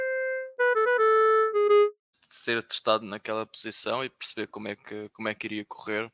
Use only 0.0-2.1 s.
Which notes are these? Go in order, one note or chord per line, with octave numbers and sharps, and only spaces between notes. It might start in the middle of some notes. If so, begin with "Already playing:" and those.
Already playing: C5
B4
A4
B4
A4
G#4
G#4